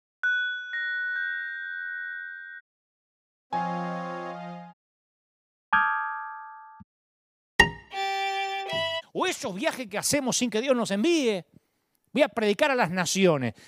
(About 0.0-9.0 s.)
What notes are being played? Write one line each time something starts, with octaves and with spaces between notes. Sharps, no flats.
F#6
A#6
G6
F3 C4 C#5 D#5 F5 G#5
A5 D6 D#6 F6 G6 G#6
A#5
G4 A6
E5 B5